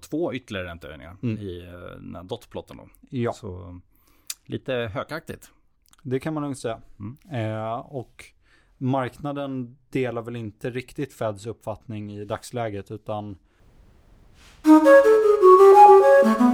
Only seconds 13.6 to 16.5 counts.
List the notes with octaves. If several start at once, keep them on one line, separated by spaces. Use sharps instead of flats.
D#4
C#5
A4
G#4
F#4
G4
G#5
G4
C#5
A3
B3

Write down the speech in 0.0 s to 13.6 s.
Två ytterligare räntehöjningar Mm. i eh, den här dotplotten då. Ja, Så lite hökaktigt. det kan man lugnt säga. Mm. Eh, och marknaden delar väl inte riktigt Feds uppfattning i dagsläget, utan